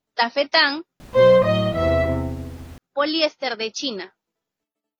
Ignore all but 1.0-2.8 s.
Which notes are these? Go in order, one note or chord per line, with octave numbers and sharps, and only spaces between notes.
B2 F#3 C5
A2 F#3 D#5
E2 C3 E3 E5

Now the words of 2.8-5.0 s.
poliéster de China.